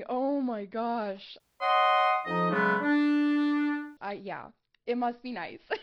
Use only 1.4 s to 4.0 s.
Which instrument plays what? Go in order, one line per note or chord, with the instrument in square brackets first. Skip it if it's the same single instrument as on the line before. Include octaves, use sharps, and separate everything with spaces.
[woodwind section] C#5 D#5 F#5 C6 D#6
F2 F3 D#4 D#5
C#3 F#3 G#3 A3 B3
D4